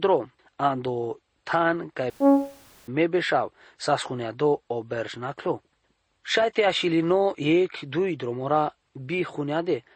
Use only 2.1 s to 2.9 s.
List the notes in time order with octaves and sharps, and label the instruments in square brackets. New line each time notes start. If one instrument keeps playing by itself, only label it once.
[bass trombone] C#4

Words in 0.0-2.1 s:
drom, ando tan kai